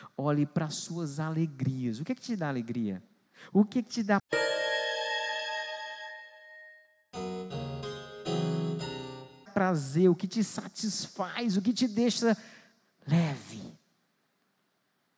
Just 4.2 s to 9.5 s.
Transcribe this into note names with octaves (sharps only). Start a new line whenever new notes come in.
A#4 C5 D5 D#5 A5 G#6 A#6
F#2 B3
D#2 C#3
G#3 C5
C#3 E3 F#3 B3 C4
C3 D4 A#5